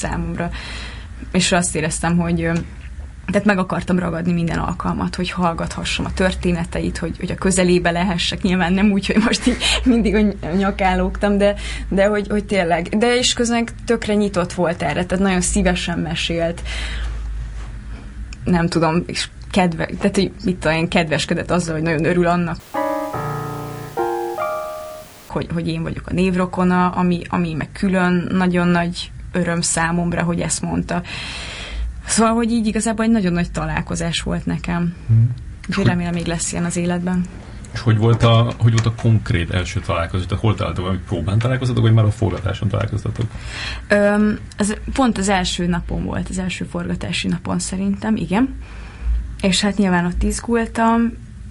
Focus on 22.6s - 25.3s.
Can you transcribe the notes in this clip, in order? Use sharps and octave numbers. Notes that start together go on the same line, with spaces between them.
D4 D#4 C#5 G#5 B5
A#1 D3
F4 A#4 G5 G#5
D#5 F5 D6